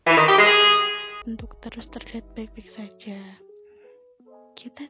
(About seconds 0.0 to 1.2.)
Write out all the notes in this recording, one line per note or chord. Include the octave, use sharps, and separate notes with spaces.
E3
D#3
G4
G#3
G#4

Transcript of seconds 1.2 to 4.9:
untuk terus terlihat baik-baik saja. Kita